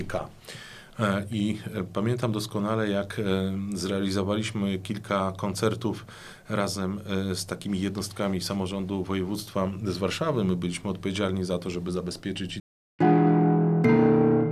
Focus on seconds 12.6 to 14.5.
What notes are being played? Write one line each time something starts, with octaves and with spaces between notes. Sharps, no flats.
E3 G#3 D4 F4 F#5
B2 D#3 A#3 A4 C7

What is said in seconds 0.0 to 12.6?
K. E, I e, pamiętam doskonale, jak e, zrealizowaliśmy kilka koncertów razem z takimi jednostkami samorządu województwa z Warszawy. My byliśmy odpowiedzialni za to, żeby zabezpieczyć i